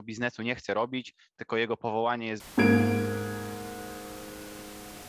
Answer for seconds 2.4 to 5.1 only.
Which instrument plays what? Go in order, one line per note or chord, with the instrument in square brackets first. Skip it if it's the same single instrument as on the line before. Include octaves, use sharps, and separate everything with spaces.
[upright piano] G#2 A#3 G#6 D7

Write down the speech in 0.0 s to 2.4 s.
biznesu nie chce robić, tylko jego powołanie jest